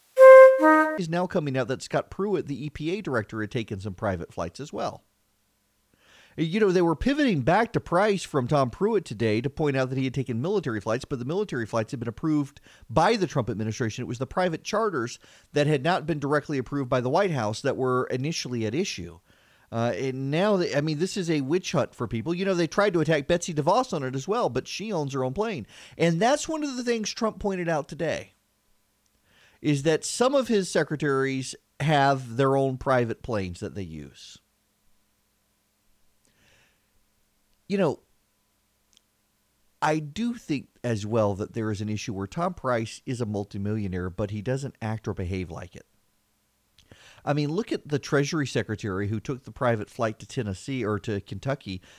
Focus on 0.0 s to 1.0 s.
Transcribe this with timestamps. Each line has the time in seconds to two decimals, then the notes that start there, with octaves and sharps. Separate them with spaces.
0.18 C5
0.60 D#4